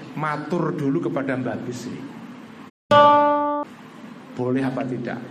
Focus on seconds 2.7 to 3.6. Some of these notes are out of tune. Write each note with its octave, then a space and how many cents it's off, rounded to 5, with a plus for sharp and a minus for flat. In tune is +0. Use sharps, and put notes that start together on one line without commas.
D4 -5